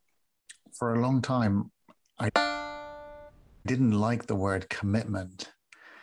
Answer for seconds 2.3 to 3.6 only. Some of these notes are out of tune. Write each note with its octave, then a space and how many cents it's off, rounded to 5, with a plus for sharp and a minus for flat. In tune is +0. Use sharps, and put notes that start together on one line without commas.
D4 +5 F5 +0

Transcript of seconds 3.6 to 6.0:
didn't like the word commitment